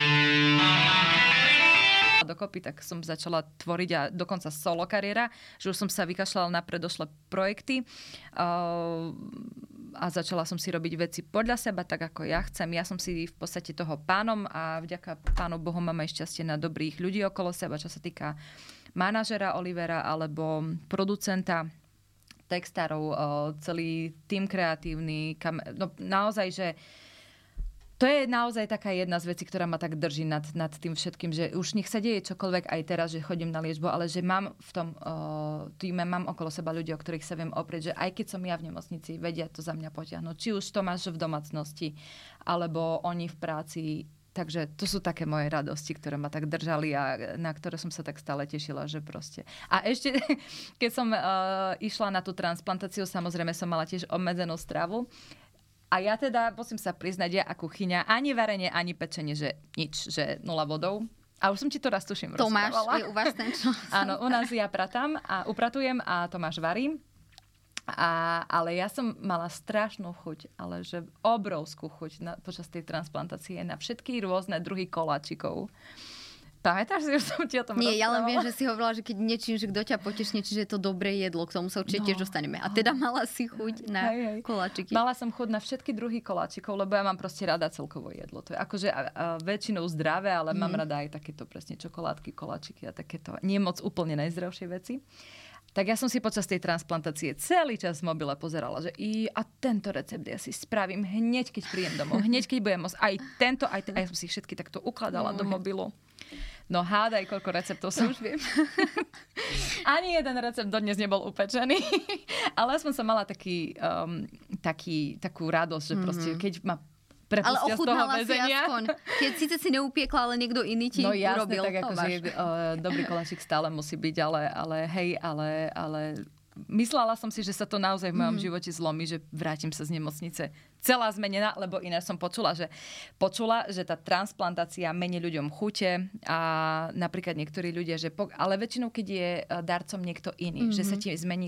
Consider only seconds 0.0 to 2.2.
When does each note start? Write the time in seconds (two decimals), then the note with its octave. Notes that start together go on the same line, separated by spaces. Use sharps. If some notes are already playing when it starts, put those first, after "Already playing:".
Already playing: D3
0.58 F#3
0.76 E3
0.87 F#3
1.01 E3
1.16 B3
1.31 C4
1.45 D4
1.59 E4
1.74 G4
2.02 A4